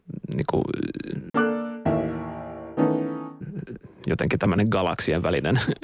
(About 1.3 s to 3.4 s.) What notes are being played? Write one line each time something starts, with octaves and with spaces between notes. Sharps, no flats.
A#3 D4 A4 D5 D6 F#6
A1 D#2 E5
D#3 E3 A3 B3 C#4 D#4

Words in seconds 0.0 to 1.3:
niin kuin,